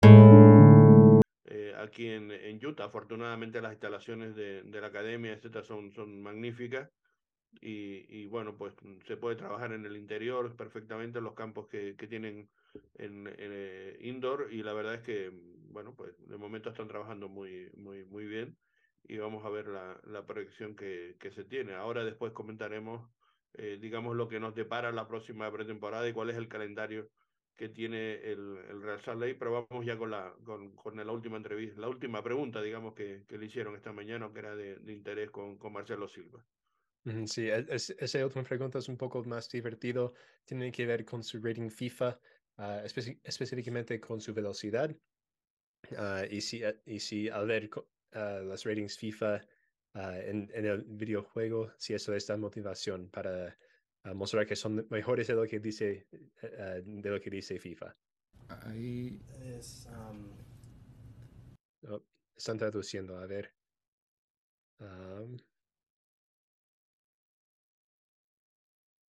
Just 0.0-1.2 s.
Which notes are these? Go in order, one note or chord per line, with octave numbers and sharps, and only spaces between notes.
A2 G#3
D4
D3
G#3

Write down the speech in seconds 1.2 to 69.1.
eh, aquí en, en, Utah. Afortunadamente las instalaciones de, de la academia, etcétera, son, son magníficas y, y, bueno, pues se puede trabajar en el interior perfectamente en los campos que, que tienen en, en eh, indoor y la verdad es que, bueno, pues de momento están trabajando muy, muy, muy bien y vamos a ver la, la proyección que, que se tiene. Ahora después comentaremos, eh, digamos, lo que nos depara la próxima pretemporada y cuál es el calendario que tiene el, el Real Salt Lake, pero vamos ya con la, con, con la última entrevista, la última pregunta, digamos, que, que le hicieron esta mañana, que era de, de interés con, con Marcelo Silva. Sí, e, es, esa última pregunta es un poco más divertido. Tiene que ver con su rating FIFA, uh, específicamente con su velocidad. Uh, y, si, eh, y si al ver uh, las ratings FIFA en, en, el videojuego, si eso es la motivación para mostrar que son mejores de lo que dice, de lo que dice FIFA. Ahí es... Um... Oh, están traduciendo, a ver. Um...